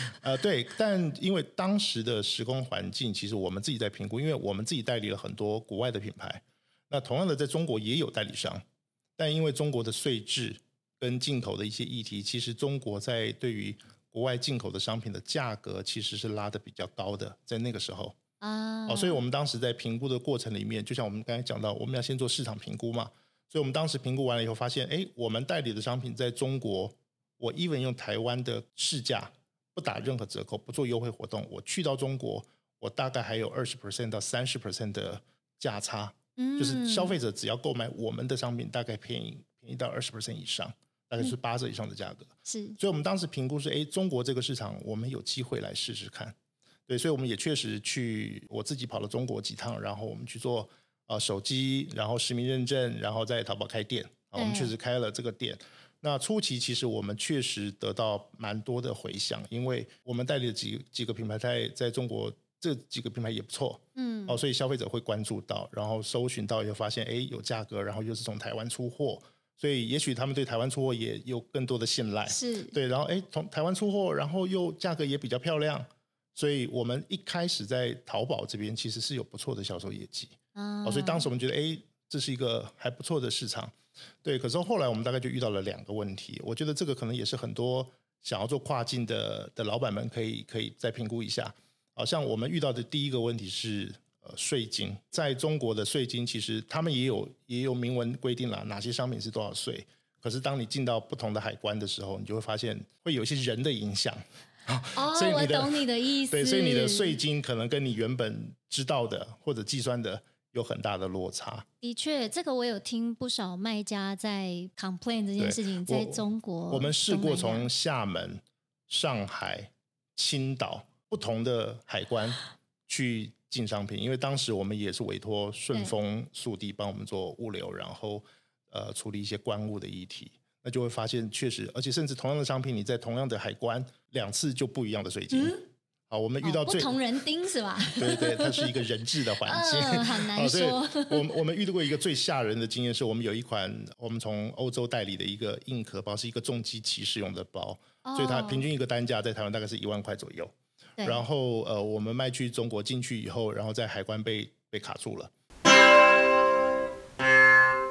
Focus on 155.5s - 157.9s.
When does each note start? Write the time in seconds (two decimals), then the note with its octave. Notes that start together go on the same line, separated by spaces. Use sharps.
155.65 G3 C4 E4
157.19 C3